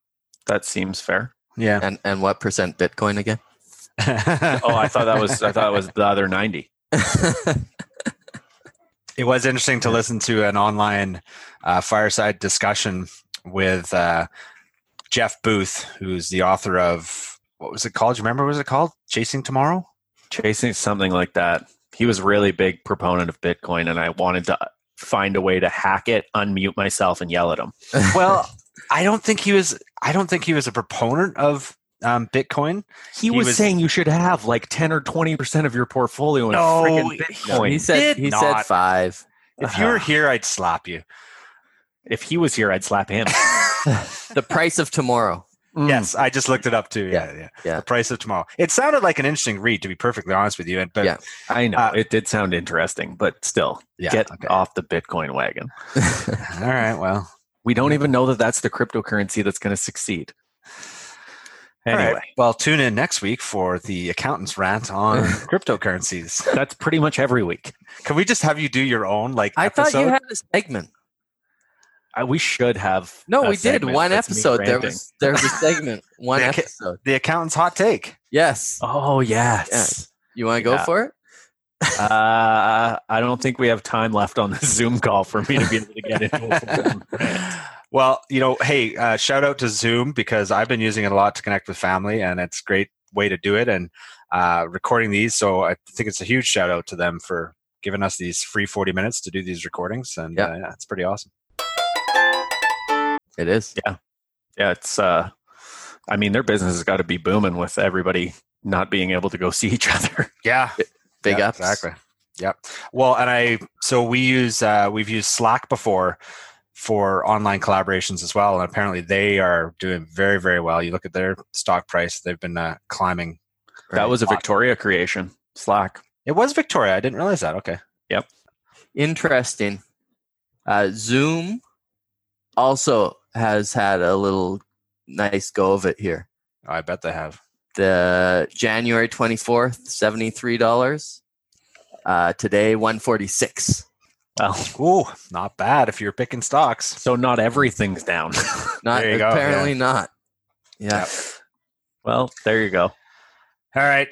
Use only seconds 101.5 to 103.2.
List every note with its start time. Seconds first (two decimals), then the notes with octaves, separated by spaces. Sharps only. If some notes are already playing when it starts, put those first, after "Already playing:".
101.59 E5
101.78 F5
101.96 B5
102.08 G#5
102.14 C4 F4 G#4 A5
102.33 B5
102.51 B5
102.62 A5
102.70 B5
102.88 A3 D4 A4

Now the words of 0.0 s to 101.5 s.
That seems fair. yeah. And and what percent Bitcoin again? Oh, I thought that was I thought it was the other 90. it was interesting to listen to an online uh, fireside discussion with uh, Jeff Booth, who's the author of what was it called? Do you remember what was it called? Chasing Tomorrow. Chasing something like that. He was a really big proponent of Bitcoin and I wanted to find a way to hack it, unmute myself and yell at him. Well, I don't think he was. I don't think he was a proponent of um, Bitcoin. He, He was, was- saying you should have like 10 or 20% of your portfolio in No, freaking he- Bitcoin. he said he not. said five. If you were here, I'd slap you. if he was here, I'd slap him. The price of tomorrow. Yes, I just looked it up too. Yeah, yeah, Yeah. The price of tomorrow. It sounded like an interesting read, to be perfectly honest with you. And but Yeah. I know Uh, it did sound interesting, but still, yeah, get okay. off the Bitcoin wagon. All right. Well, We don't even know that that's the cryptocurrency that's going to succeed. All right. Anyway, Well, tune in next week for the accountant's rant on cryptocurrencies. that's pretty much every week. Can we just have you do your own like I episode? thought you had a segment. I, we should have. No, a we did one episode. There was there was a segment. One The episode. the accountant's hot take. Yes. Oh yes. You want to go Yeah. for it? uh, I don't think we have time left on the Zoom call for me to be able to get into a full rant. Well, you know, hey, uh, shout out to Zoom because I've been using it a lot to connect with family, and it's a great way to do it. And uh, recording these, so I think it's a huge shout out to them for giving us these free forty minutes to do these recordings, and Yeah. uh, yeah, it's pretty awesome.